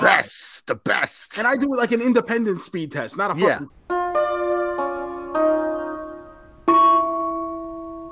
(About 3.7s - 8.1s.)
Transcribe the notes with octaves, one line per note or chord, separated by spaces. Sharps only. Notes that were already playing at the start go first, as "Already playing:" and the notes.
F4
D5
C#4
D#4
E4 C#6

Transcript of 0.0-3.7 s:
best. The best. And I do like an independent speed test, not a fucking Yeah.